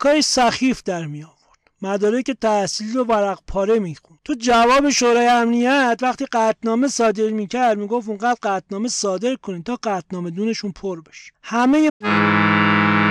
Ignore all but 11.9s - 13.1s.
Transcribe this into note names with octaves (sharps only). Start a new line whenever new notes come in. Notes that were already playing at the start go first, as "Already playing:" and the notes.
G#2 E3 G#4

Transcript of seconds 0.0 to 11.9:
های سخیف در می آورد. مدارک تحصیل و ورق پاره می‌خوند تو جواب شورای امنیت وقتی قطنامه صادر می‌کرد می‌گفت اونقدر قطنامه صادر کنین تا قطنامه دونشون پر بشه. همه